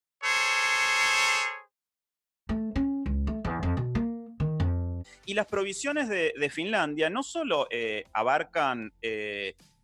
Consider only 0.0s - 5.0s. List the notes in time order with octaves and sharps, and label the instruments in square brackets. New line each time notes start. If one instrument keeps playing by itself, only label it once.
[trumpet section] G#4 A4 C5 C#5
[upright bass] A3
C#4
C#2
A3
E2
F2
B2
A#3
D#3
F2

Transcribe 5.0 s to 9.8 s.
Y las provisiones de, Finlandia no solo eh, abarcan eh,